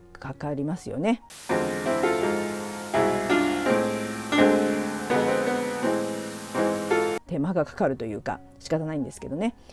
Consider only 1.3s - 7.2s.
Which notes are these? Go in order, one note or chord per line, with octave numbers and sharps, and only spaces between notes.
E2 D3 F3 G#3 C4
C4 E4
F4 A4
G#2 F3 G#3
C2 B2 G#3 E4 G#4
D4 F4
A2 G#3 C4
D4
D2 D3 G#3 C4
F2 D3 G#3 B3
C4
B3
A2 E3 G#3 C4
G#2 E3 G#3 C4
F4 A4